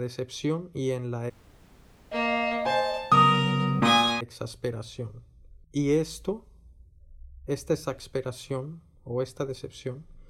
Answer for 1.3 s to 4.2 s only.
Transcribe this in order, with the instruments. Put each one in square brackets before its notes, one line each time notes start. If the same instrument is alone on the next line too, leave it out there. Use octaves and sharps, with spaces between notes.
[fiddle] A#3 [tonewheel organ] D#5
[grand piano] C5 G#5 [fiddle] A5
[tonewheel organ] C#3 F#3 B3 [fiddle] A#4 [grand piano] D#6
[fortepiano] A#2 [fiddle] G#5 D#6